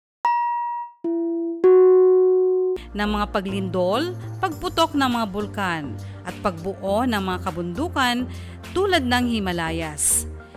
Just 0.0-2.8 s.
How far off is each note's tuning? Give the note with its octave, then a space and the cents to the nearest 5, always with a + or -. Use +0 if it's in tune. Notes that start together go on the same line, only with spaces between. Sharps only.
A#5 +40
E4 +30
F#4 +0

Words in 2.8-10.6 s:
ng mga paglindol, pagputok ng mga bulkan at pagbuo ng mga kabundukan tulad ng Himalayas.